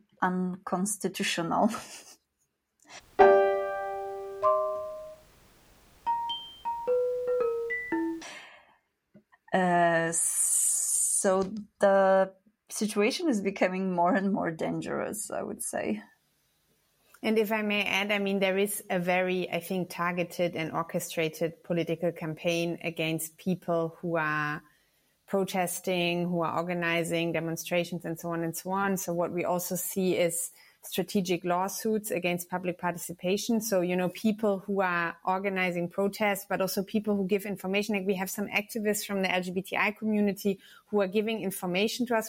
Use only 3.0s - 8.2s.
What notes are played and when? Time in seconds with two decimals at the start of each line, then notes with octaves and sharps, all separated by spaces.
3.19 G4 D5 F5 G5
4.42 D#5 C6 D6
6.07 A#5
6.29 G7
6.65 A#5
6.88 B4
7.27 B4
7.40 A#4
7.70 B6
7.92 E4